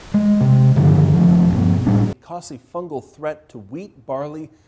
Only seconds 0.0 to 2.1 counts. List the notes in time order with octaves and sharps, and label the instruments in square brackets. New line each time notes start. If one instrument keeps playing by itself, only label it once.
[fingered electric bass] G#3
C3
G2 D3 D#3 F3
E1 F3
G1 B2
A2 G3 D4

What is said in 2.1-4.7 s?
costly fungal threat to wheat, barley,